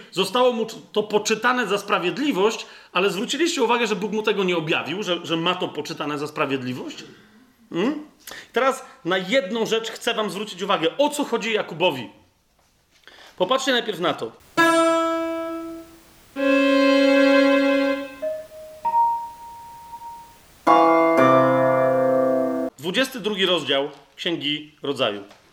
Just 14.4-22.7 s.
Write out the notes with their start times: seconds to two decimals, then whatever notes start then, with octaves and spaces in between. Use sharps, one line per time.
14.57 E4
16.38 C#4 C5
18.22 D#5
18.85 A#5
20.67 E3 F5 C#6
21.17 C3 D6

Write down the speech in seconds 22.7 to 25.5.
22 rozdział Księgi Rodzaju.